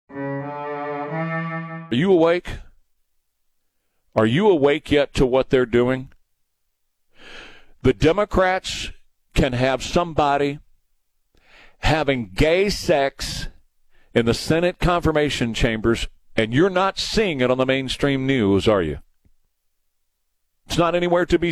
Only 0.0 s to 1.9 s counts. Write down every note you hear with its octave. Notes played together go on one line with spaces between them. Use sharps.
C#3
D3
E3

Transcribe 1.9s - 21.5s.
you awake? Are you awake yet to what they're doing? The Democrats can have somebody having gay sex in the Senate confirmation chambers, and you're not seeing it on the mainstream news, are you? It's not anywhere to be